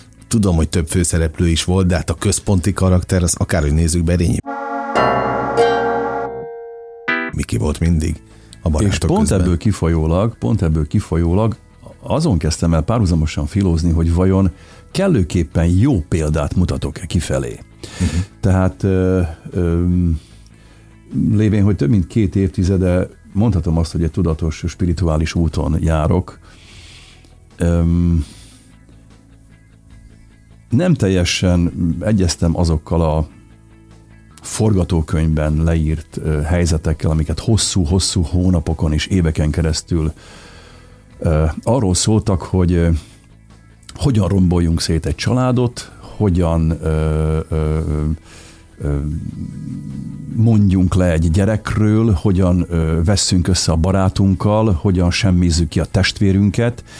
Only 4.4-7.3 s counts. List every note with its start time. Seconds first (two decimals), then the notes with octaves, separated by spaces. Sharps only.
4.46 A#3 C#4
4.95 C2 G#2 B2 A3 F5
5.57 A#4 F5 G5
7.08 B3 E4 G4